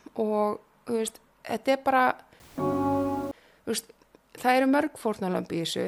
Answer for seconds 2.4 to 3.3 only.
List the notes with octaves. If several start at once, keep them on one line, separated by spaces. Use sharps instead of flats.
G1 C#4 F#4 C#6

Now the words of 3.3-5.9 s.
veist, það eru mörg fórnalömpi í þessu.